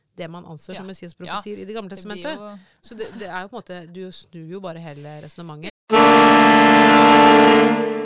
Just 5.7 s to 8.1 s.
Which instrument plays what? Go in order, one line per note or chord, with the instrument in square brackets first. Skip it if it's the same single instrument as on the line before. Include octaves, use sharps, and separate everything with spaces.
[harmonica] D3 A3 A#3